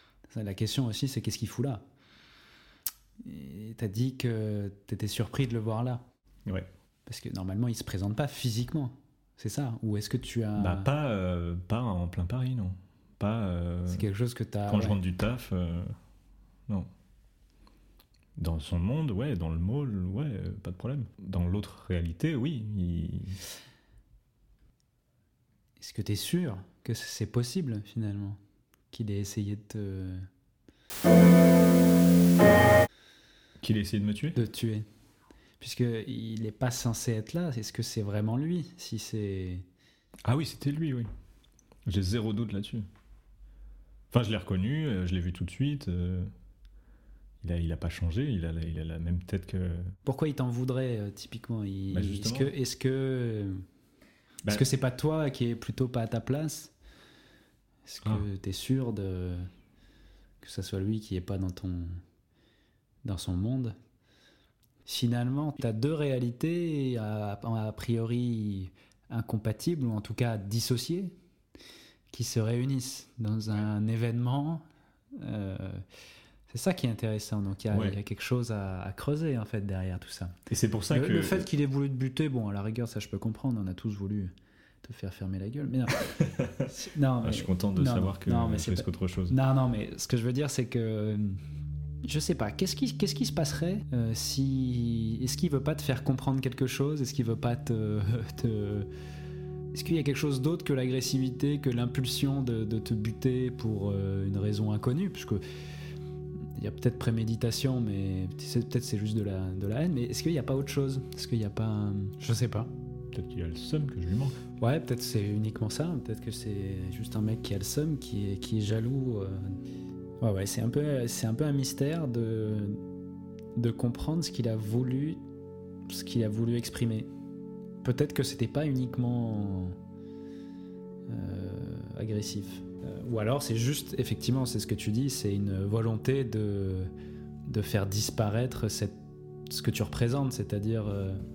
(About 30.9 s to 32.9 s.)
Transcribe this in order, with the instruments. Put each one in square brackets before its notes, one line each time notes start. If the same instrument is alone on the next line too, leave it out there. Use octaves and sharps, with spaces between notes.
[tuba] F2 [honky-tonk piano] F3 A3 B3
[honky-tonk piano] F#2 A#2 G#3 [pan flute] D#5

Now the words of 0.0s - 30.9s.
La question aussi, c'est qu'est-ce qu'il fout là? T'as dit que t'étais surpris de le voir là. Ouais. Parce que normalement, il se présente pas physiquement. C'est ça? Ou est-ce que tu as. Bah, pas, euh, pas en plein Paris, non. Pas. euh, C'est quelque chose que t'as. Quand je rentre du taf, euh, non. Dans son monde, ouais, dans le mall, ouais, euh, pas de problème. Dans l'autre réalité, oui. il- Est-ce que t'es sûr que c'est possible finalement qu'il ait essayé de te,